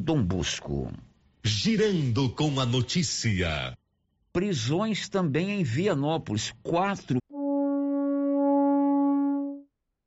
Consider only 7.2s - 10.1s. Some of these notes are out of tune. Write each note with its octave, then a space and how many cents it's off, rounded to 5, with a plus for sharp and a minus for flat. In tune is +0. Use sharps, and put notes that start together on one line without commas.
C#4 +25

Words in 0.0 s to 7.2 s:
Dom Bosco. Girando com a notícia. Prisões também em Vianópolis. Quatro